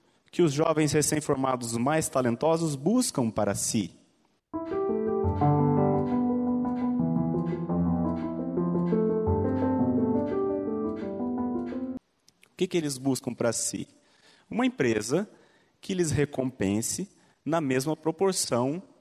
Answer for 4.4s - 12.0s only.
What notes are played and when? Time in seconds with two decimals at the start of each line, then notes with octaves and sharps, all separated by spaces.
4.54 E4
4.71 G4
4.89 A3
5.07 G4
5.24 G2
5.41 D3
5.59 B3
5.77 G3
5.94 B3
6.12 B3
6.29 B4
6.47 B3
6.65 B3
6.82 B3
6.99 E3
7.16 E3
7.34 F3
7.52 F3
7.69 F2
7.86 B3
8.04 E4
8.22 E4
8.39 C4
8.57 F3
8.75 F3
8.92 A3
9.09 A3
9.27 G2
9.44 C4
9.62 C4
9.79 B2
9.97 A3
10.15 D4
10.31 G4
10.49 D4
10.67 A3
10.84 E4
11.01 G3
11.20 B3
11.38 B3
11.55 F4
11.72 C4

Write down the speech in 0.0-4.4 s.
que os jovens recém-formados mais talentosos buscam para si.